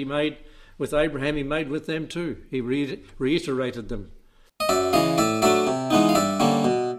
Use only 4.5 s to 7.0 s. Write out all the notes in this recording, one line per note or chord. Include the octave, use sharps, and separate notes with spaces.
D#5
F#2 D5 E5
C#3 E3 D#5 F5
A2 D5 E5
F#3 A3 D4 D5 E5
C3
E3 G#3 B3 D#4
F5
G2 D5 E5
D3 G3 A#3 C#4
B2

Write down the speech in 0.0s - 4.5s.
he made with Abraham, he made with them too. He reiterated them.